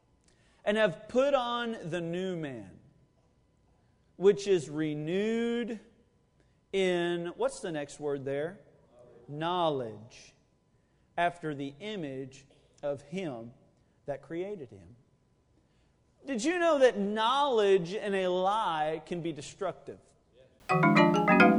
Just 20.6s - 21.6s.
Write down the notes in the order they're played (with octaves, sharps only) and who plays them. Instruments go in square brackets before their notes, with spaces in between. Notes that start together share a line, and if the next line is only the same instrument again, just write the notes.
[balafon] D#3 F3 F#4 F#5
G#3 D4 E4
F3 D4 F4 D5 D#5 A5
G#4 G#5
F#3 A#3 C#4 F#4
G#3 A3 D#4 F#4 B4 F5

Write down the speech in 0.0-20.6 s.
And have put on the new man, which is renewed in, what's the next word there? Knowledge after the image of Him that created him. Did you know that knowledge and a lie can be destructive?